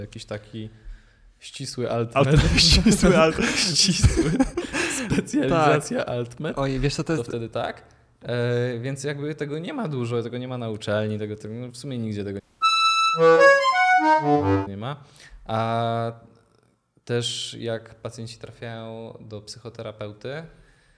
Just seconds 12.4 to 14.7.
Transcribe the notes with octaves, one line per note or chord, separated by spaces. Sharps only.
E6
E3
C#5
C6
F#5
D#4
D3
G2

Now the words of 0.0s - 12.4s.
jakiś taki ścisły altmed. Alt, ścisły alt. ścisły. Specjalizacja tak. altmed. Oj, wiesz co to jest? To wtedy tak. E, więc jakby tego nie ma dużo, tego nie ma na uczelni, tego, tego no w sumie nigdzie tego